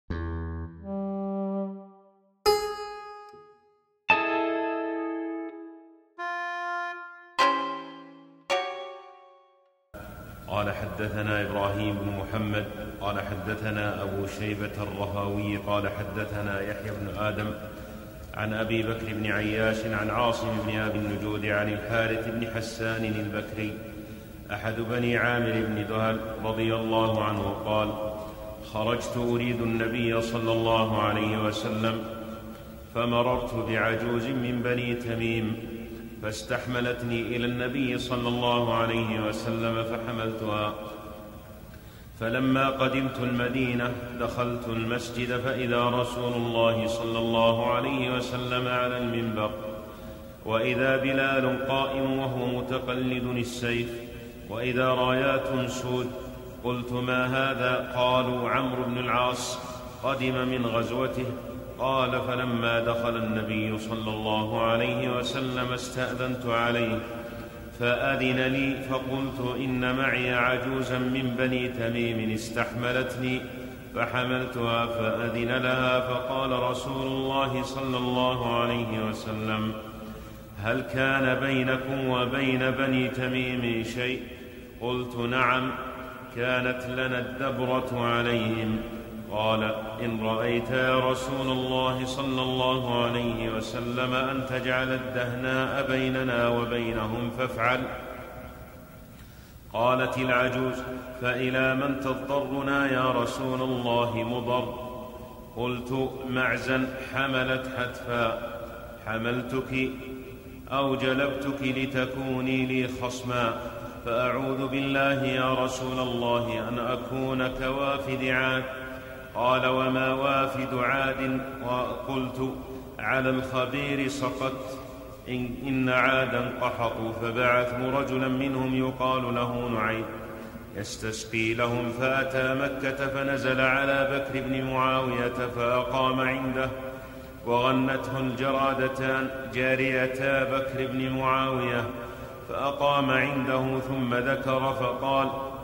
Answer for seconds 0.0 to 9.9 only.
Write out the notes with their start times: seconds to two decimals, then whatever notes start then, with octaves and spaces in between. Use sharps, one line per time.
0.10 E2
0.78 G3
2.46 G#4
4.10 E4 G#4 A4 D#5 A5
6.18 F4
7.39 E3 C#4 G4 C5
8.50 F#4 G4 C#5